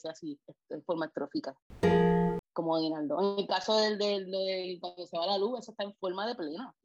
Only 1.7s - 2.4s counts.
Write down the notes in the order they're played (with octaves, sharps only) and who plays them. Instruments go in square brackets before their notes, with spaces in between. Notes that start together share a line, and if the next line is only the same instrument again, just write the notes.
[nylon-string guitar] F3 G#4 A#4